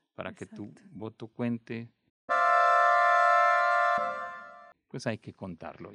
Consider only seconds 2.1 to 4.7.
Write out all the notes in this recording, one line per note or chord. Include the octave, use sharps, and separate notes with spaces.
C5 D5 E5 F5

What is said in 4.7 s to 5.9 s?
pues hay que contarlo.